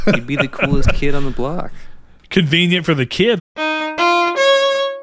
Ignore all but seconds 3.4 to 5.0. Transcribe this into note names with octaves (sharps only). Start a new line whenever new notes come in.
D#4
F4
C#5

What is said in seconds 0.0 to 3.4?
You'd be the coolest kid on the block. Convenient for the kid.